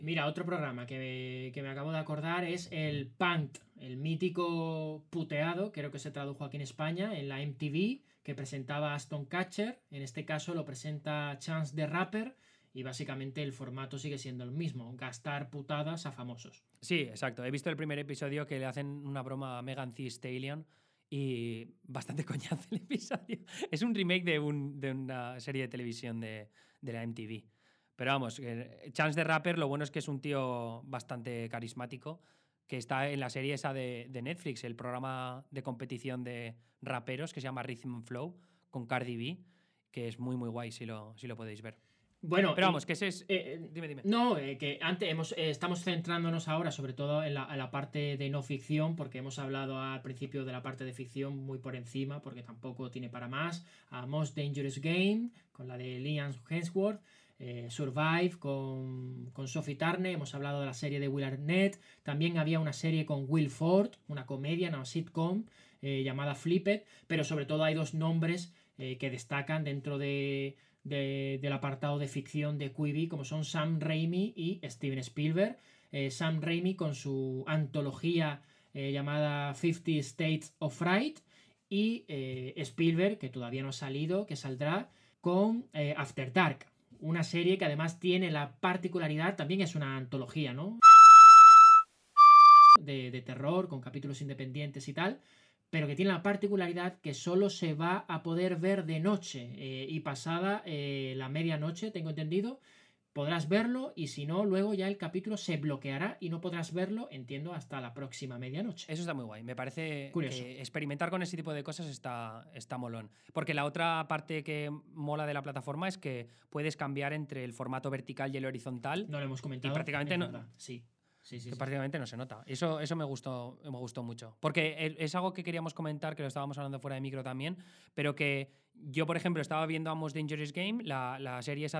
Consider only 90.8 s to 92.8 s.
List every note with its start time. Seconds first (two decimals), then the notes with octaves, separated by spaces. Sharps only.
90.82 E6
92.17 D6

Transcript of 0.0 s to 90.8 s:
Mira, otro programa que me, acabo de acordar es el Pant, el mítico puteado, creo que se tradujo aquí en España, en la MTV, que presentaba Aston Catcher. En este caso lo presenta Chance the Rapper y básicamente el formato sigue siendo el mismo, gastar putadas a famosos. Sí, exacto. He visto el primer episodio que le hacen una broma a Megan Thee Stallion y bastante coñazo el episodio. Es un remake de, una serie de televisión de, la MTV. Pero vamos, eh, Chance the Rapper, lo bueno es que es un tío bastante carismático, que está en la serie esa de, de Netflix, el programa de competición de raperos que se llama Rhythm Flow, con Cardi B, que es muy, muy guay si lo, si lo podéis ver. Bueno, Pero vamos, que ese es... eh, dime, dime. No, eh, que antes hemos, eh, estamos centrándonos ahora sobre todo en la, en la parte de no ficción, porque hemos hablado al principio de la parte de ficción muy por encima, porque tampoco tiene para más. A Most Dangerous Game, con la de Liam Hemsworth. eh, Survive con, con Sophie Turner, hemos hablado de la serie de Will Arnett, también había una serie con Will Ford, una comedia, una sitcom eh, llamada Flipped, pero sobre todo hay dos nombres eh, que destacan dentro de, de- del apartado de ficción de Quibi, como son Sam Raimi y Steven Spielberg. Eh, Sam Raimi con su antología eh, llamada 50 States of Fright y eh, Spielberg, que todavía no ha salido, que saldrá con After Dark. Una serie que además tiene la particularidad, también es una antología, ¿no?